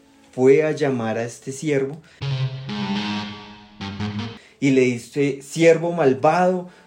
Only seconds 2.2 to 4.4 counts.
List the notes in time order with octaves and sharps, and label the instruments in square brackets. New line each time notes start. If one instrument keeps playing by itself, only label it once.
[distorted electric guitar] C#3
C3
G#2
G2
G#2
G2
G#2
A#2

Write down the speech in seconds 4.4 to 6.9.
y le dice, siervo malvado,